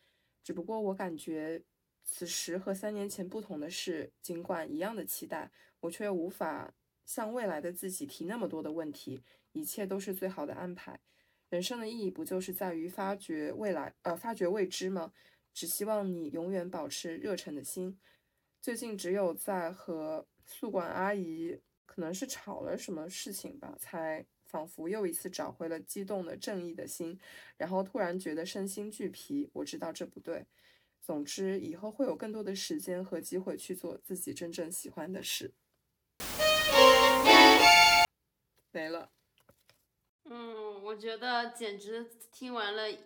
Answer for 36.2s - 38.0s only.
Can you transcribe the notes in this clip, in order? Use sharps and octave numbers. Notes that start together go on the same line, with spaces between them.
D#5
C4 A#4 C#5 C6
C#4 D#4 E4 F#4 A4
F5 A5 F6 C#7 D7